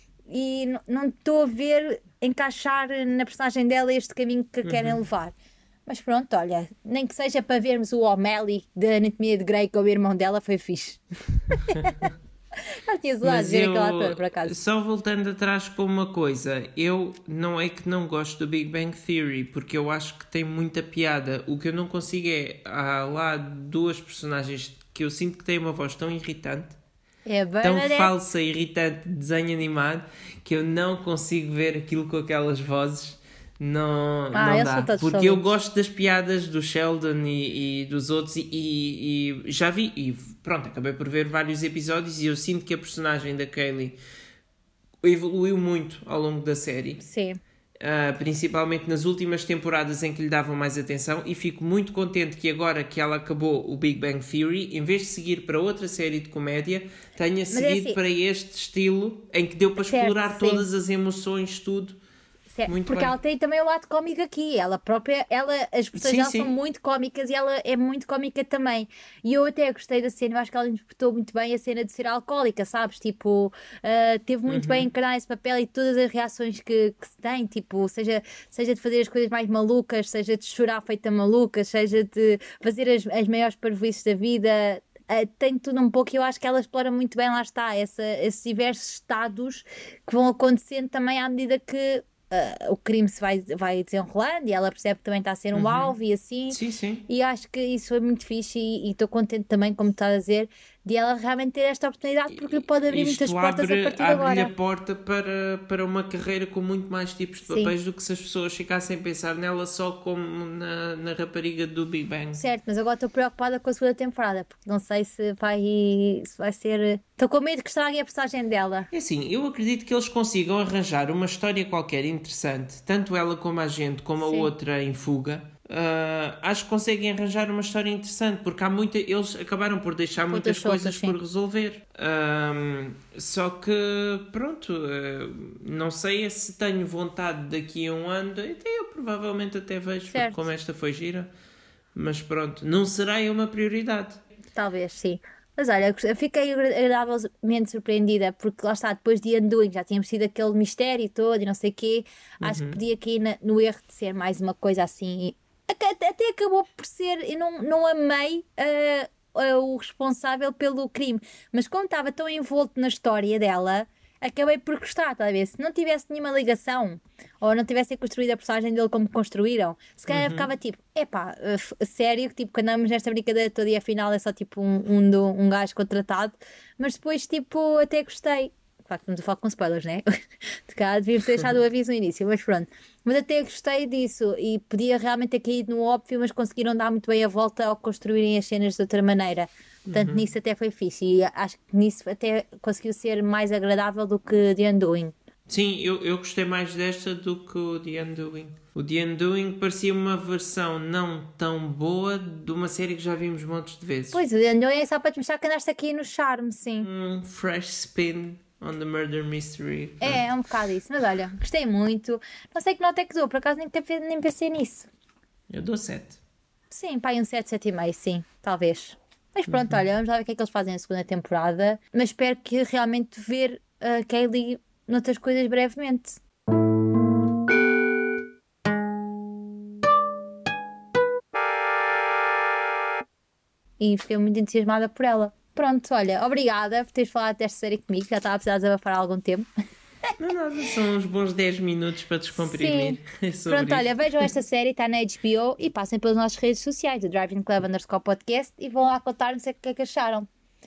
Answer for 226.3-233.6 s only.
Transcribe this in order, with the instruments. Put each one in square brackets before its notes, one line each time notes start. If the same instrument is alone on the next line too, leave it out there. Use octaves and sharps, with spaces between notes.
[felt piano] A2 E4
[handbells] A#3
[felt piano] B3 G4 A4 [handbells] F#6 C#7 D7
[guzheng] G#3
D5
G#5
B4
[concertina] G4 A4 A#4 D5 F5 G#5